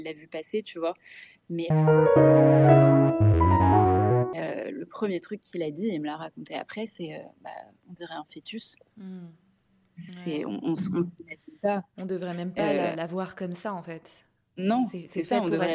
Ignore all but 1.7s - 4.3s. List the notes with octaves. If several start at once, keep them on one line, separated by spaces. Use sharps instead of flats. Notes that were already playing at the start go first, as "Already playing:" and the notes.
Already playing: D#3
A#4
B4
C#5
C#3 D#4 D#5
F#5
E4 E5
G#2
E2
B5
F#2
A#5
F#2 G#5
G#2 F#4 F#5
F#2
G#2
B2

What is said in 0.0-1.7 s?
l'a vu passer, tu vois. Mais